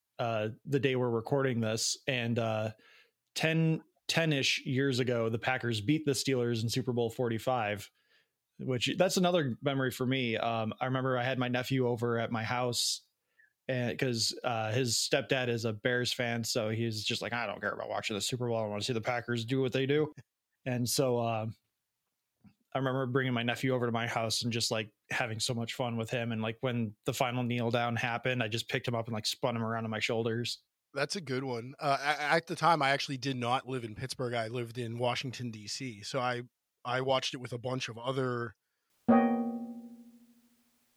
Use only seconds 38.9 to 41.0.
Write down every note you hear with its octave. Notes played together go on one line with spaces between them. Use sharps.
A#3 B3 C#5 D#5 G5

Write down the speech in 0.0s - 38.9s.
uh, the day we're recording this, and uh, 10 10-ish years ago, the Packers beat the Steelers in Super Bowl 45, which that's another memory for me. Um, I remember I had my nephew over at my house and because uh, his stepdad is a Bears fan, so he's just like, I don't care about watching the Super Bowl. I want to see the Packers do what they do. And so uh, I remember bringing my nephew over to my house and just like having so much fun with him. And like when the final kneel down happened, I just picked him up and like spun him around on my shoulders. That's a good one. Uh, at the time, I actually did not live in Pittsburgh. I lived in Washington D.C. So I I watched it with a bunch of other